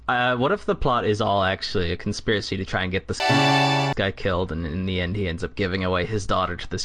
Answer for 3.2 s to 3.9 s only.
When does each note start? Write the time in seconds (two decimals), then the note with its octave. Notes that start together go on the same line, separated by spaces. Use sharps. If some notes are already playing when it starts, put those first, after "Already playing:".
Already playing: E4 G4 D5 F#5 A5
3.29 C#3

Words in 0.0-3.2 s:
Uh, what if the plot is all actually a conspiracy to try and get this